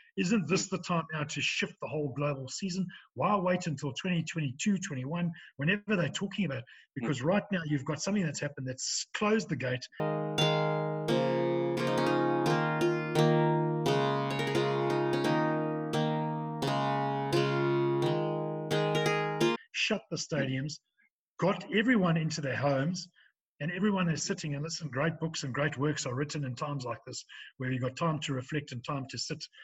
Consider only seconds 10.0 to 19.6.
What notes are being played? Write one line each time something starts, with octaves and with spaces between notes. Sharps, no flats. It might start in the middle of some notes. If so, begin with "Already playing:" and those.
Already playing: D#3 G#3 D#5 F5
D#3 G#3 F5
C#3 F3 A#3
C#3 F3 A#3 F4
D#4
C#4
D#4
D#3 A#3 F4
F4
D#3 A#3
C#3 G#3
C#5
A#4
G#4
C#3 G#3 F4
D#4
C#4
D#3 A#3 D#4
D#3 A#3
C#3
G#3
C#3 G#3 F4
D#3 G#3
D#3 G#3 G#4
A#4
G#4
A#3 F4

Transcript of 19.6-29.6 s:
shut the stadiums, got everyone into their homes, and everyone is sitting and listen. Great books and great works are written in times like this, where you've got time to reflect and time to sit